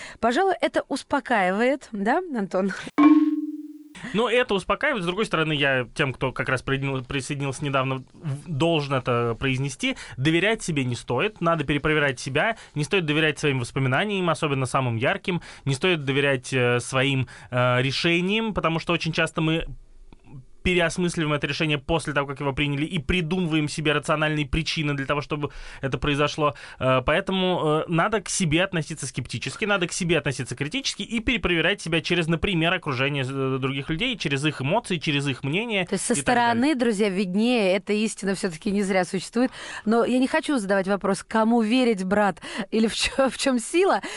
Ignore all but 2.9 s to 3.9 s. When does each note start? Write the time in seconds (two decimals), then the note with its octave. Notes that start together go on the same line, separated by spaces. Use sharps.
2.98 D4
3.03 D#4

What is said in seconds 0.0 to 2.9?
Пожалуй, это успокаивает, да, Антон?